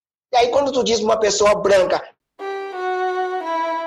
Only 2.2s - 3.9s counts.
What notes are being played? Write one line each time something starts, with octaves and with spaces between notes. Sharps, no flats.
G4
F#4
E4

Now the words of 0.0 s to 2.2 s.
E aí quando tu diz uma pessoa branca,